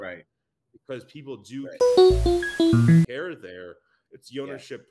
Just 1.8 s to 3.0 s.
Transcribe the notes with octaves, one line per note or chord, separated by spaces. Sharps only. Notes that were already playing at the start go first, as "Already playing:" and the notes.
B4
F#4
A1
F4
G#6
E4
A#2
E3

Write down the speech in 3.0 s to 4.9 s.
care there. It's the ownership yeah.